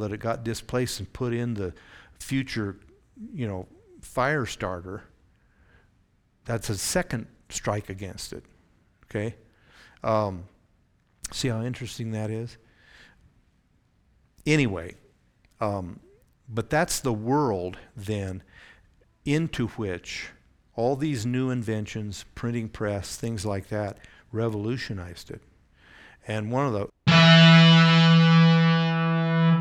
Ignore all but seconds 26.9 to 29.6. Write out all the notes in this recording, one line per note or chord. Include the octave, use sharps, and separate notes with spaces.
E3 E5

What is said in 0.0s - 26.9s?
that it got displaced and put in the future, you know, fire starter, that's a second strike against it. Okay? Um, see how interesting that is? Anyway, um, but that's the world then into which all these new inventions, printing press, things like that, revolutionized it. And one of the